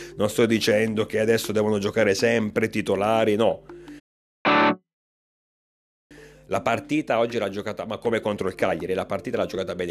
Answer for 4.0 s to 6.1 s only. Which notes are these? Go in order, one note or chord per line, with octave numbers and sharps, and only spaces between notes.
A2 F#3 A3 D4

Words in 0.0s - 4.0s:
non sto dicendo che adesso devono giocare sempre titolari, no.